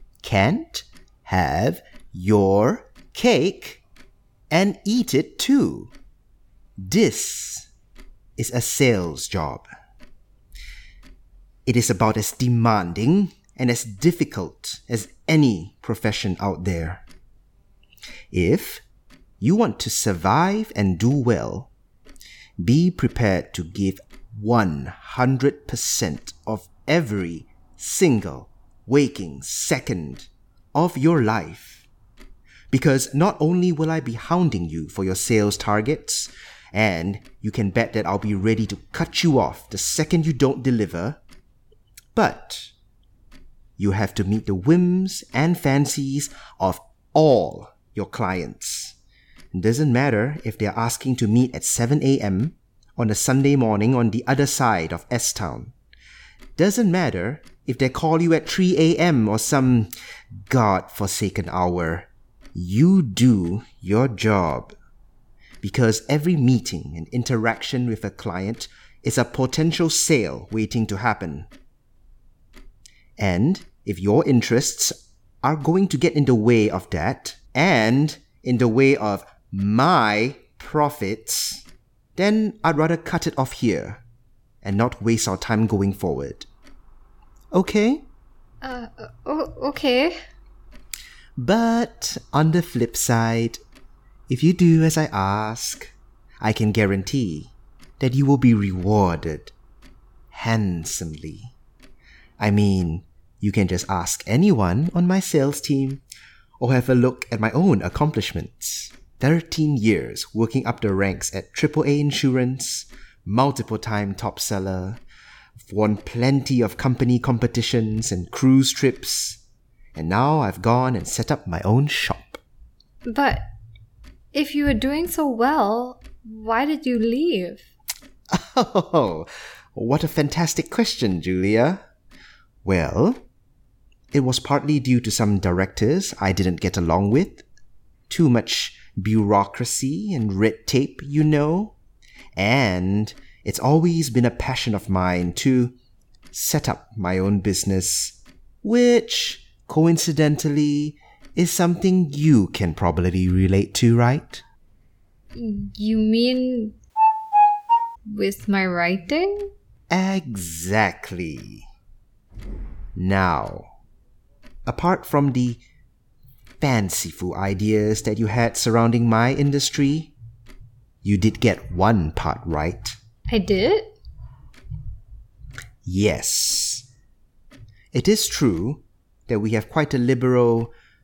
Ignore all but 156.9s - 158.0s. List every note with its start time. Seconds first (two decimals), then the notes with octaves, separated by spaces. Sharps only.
156.96 A5
157.33 G#5
157.69 A#5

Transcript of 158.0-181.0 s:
with my writing? Exactly. Now, apart from the fanciful ideas that you had surrounding my industry, you did get one part right. I did? Yes. It is true that we have quite a liberal